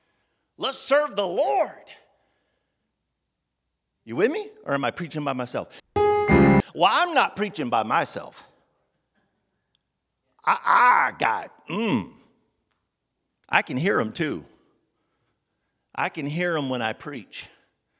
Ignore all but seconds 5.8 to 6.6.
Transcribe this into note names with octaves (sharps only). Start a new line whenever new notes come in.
G#4
C#2 F3 G3 G#3 G4 C7